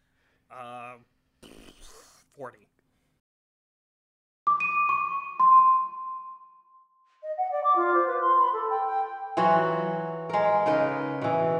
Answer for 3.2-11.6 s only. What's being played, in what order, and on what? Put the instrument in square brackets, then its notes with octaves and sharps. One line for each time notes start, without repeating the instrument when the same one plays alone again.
[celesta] D6
D#7
C#6
C6
[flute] D#5
F#5
D5
D6
F4
C5
B4
C6
B5
A4
G5
G5
[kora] E3 F#3 F4 F#4
G#3 A#4
C#3 D#4 A#4 B4
B2 E3